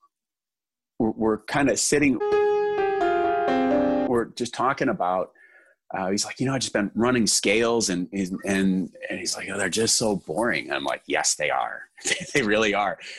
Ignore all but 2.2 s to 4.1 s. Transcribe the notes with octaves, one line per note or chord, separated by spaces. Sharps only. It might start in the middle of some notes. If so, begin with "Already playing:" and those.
Already playing: G#4
G#4
G4
F4
F4
C4
D4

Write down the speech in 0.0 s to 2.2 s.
we're, we're kind of sitting,